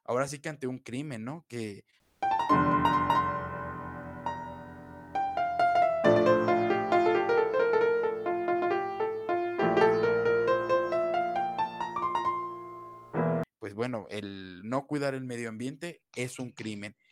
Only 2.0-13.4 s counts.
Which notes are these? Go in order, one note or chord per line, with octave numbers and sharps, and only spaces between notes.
G5
A5
A#5
F1 E2 D3 G3 D4 C6
C6
A#5
C6
A#5
C6
A#5
G5
F5
F5
F5
E5
A#1 A2 F3 A3 D4 D5
D5
C5
F4
G4
F4
A4
G4
A#4
A4
C5
A#4
A4
A#4
A4
F4
F4
F4
G4
A4
F4
A#1 A#2 A3 E4 G4
G4
A4
A#4
A#4
C5
C5
E5
F5
G5
A5
A#5
D6
C6
A#5
C6
E1 E2 E3 A#3 E4